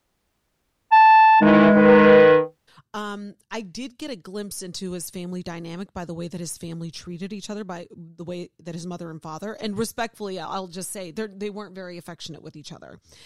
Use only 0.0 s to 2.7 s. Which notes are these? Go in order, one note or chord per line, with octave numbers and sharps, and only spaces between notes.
A5
D#3 E3 G#3
D#3 B4